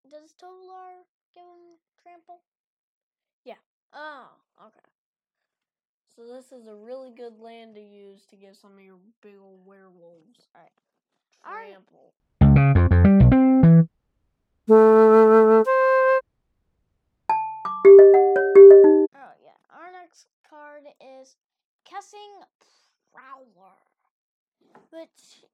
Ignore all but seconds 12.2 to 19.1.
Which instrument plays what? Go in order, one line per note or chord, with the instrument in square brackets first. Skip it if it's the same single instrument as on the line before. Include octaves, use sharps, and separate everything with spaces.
[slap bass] C#2
C#3
F2
F2
G3
B1
C4
E3
[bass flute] A3
C5
[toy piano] A5
D6
G4
D#5
F#5
C#5
G4
D#5
D#4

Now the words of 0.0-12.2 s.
Does Tovolar give him trample? Yeah. Oh, okay. So this is a really good land to use to give some of your big old werewolves. Alright. Alright. Trample.